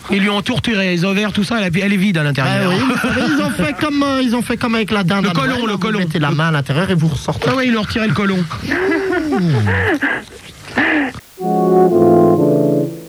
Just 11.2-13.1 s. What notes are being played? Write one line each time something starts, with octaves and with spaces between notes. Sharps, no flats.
F3 G#3 C#4 F#4
G#2 E3 A3 C4 F4
C#3 E3 A3 D4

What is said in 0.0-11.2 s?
Ils lui ont torturé les ovaires, tout ça, elle, a- elle est vide à l'intérieur. Ah oui, vous savez, ils ont fait comme euh, ils ont fait comme avec la dinde. Le à Noël, colon, le vous colon. mettez la main à l'intérieur et vous ressortez. Ah ouais, ils lui ont retiré le colon.